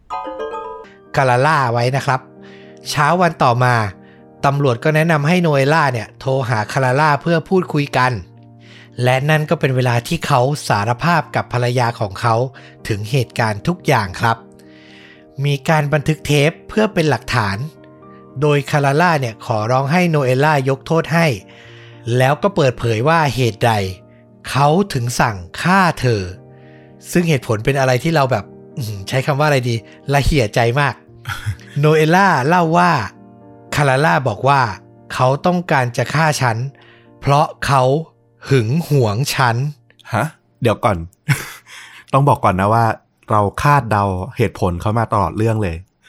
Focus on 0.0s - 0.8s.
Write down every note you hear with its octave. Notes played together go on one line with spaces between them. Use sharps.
C#5 F#5 A5 B5 C6 D#6
D#4 C5 C#5
A4 D5 C6 C#6
A#4 D5 A5 D#6
B5